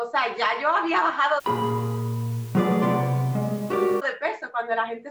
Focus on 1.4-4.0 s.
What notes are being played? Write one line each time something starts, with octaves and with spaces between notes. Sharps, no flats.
A#2 A#3 G#4 B5
F#3 A3 F4 G#4 B4 D5
C3 B3 D5 C6
G#3
F#4 G4 A#4 D5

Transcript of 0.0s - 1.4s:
o sea, ya yo había bajado